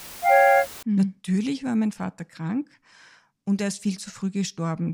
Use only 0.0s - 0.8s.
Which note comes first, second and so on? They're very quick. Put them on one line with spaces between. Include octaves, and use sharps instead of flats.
F5 G5 C#5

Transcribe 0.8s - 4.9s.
Mhm. Natürlich war mein Vater krank und er ist viel zu früh gestorben.